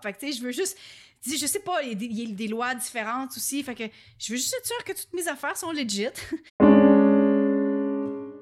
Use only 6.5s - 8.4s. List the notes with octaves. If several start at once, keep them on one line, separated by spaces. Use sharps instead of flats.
G#3 C#4 D4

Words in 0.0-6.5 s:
Fait que, tu sais, je veux juste, je sais pas, il y, a des, lois différentes aussi. Fait que je veux juste être sûre que toutes mes affaires sont legit.